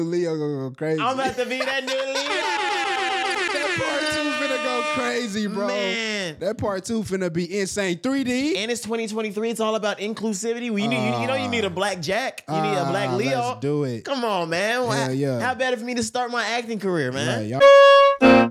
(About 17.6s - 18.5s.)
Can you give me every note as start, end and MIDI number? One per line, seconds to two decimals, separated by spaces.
17.61 18.11 73
18.22 18.42 46
18.22 18.42 58
18.22 18.42 60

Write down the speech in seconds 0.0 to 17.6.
Leo gonna go crazy. I'm about to be that new that crazy, bro. Man. That part two finna be insane. 3D. And it's 2023. It's all about inclusivity. We need, you, you know, you need a black Jack. You need a black Ah, Leo. Let's do it. Come on, man. How, Hell yeah. how bad for me to start my acting career, man? Right, y'all